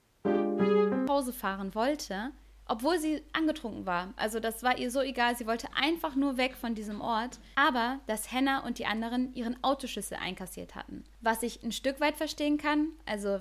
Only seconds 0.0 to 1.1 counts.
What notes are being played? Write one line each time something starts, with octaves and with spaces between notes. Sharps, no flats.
G#3 D4 F4 G4
G3 G#4
C4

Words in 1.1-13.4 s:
Hause fahren wollte, obwohl sie angetrunken war. Also das war ihr so egal, sie wollte einfach nur weg von diesem Ort, aber dass Hannah und die anderen ihren Autoschlüssel einkassiert hatten. Was ich ein Stück weit verstehen kann, also